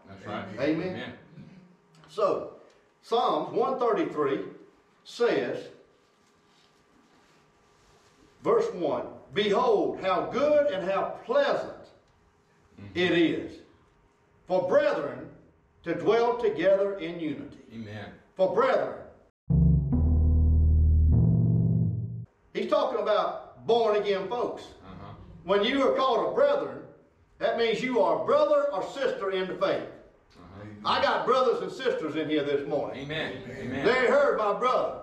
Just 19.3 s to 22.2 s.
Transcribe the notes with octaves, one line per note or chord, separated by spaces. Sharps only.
C#2 C#3 E3
D#1 B3
G2 A#2 E3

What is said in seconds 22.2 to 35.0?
he's talking about born again folks. Uh-huh. When you are called a brethren, that means you are a brother or sister in the faith. Uh-huh. I got brothers and sisters in here this morning. Amen. Amen. They heard my brother.